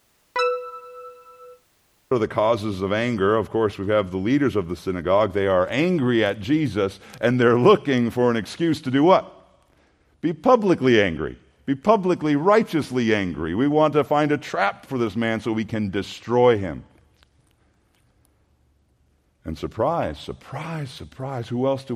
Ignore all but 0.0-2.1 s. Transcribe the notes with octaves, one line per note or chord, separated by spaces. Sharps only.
B4 E6